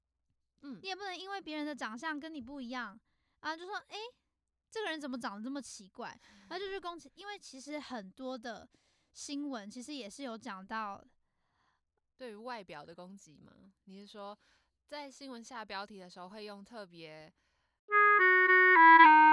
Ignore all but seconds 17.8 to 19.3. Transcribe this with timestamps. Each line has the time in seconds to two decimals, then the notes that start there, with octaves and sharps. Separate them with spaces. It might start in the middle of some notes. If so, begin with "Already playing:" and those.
17.91 G#4
18.19 F#4
18.48 F#4
18.76 E4
18.99 E4
19.05 D#4